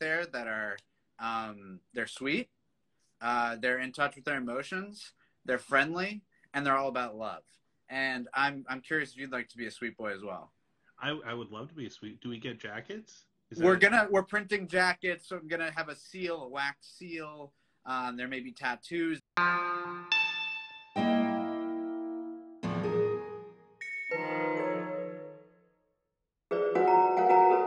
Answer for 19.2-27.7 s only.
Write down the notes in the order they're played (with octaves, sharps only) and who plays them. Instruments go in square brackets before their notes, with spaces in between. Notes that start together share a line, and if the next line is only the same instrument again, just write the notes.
[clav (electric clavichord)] F3
A5
[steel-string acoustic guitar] A#3 E4 D#5 G5
E2 A2 E3 F3
G#4 A#4
[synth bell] A#6 C#7
[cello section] D#3 F3 [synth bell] B4
[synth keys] A4 C#5
[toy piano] G#4 B4 C5 D5
F#4 B4 C#5 D5 F#5 G#5
A#5
A#4 C#5 F5 F#5 G#5
F#4 B4 F#5 G#5 A#5
G4 A4 B4 C#5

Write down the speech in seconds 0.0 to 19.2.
there that are um, they're sweet, uh, they're in touch with their emotions, they're friendly, and they're all about love. And I'm I'm curious if you'd like to be a sweet boy as well. I, I would love to be a sweet. Do we get jackets? Is We're gonna we're printing jackets. So I'm gonna have a seal, a wax seal. Um, there may be tattoos.